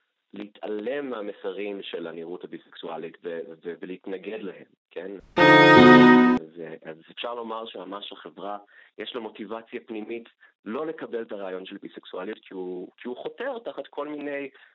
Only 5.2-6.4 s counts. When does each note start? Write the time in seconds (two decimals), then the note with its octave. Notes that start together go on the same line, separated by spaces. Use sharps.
5.38 D3 F3 D#4
5.76 B3 F#4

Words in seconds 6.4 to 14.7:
אז, אז אפשר לומר שממש החברה, יש לה מוטיבציה פנימית לא לקבל את הרעיון של ביסקסואליות כי הוא, כי הוא חותר תחת כל מיני,